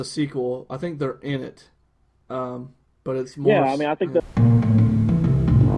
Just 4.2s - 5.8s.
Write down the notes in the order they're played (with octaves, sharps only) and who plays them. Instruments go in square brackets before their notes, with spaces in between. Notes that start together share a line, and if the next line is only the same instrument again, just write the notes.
[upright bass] A#2
A2
D1
E3
C2
D1
G1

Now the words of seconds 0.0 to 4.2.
sequel. I think they're in it, um, but it's more. Yeah, I mean, I think yeah.